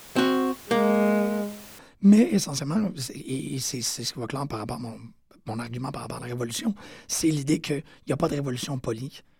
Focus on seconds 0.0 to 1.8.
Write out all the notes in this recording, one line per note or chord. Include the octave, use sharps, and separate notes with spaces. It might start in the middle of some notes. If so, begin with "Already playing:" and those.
C4 F#4
G#3 A#3